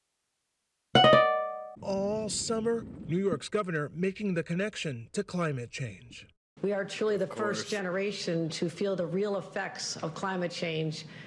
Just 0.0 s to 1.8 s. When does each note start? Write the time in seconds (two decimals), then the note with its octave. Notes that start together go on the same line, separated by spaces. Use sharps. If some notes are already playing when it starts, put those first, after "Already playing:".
0.95 F#5
1.04 D#5
1.13 D5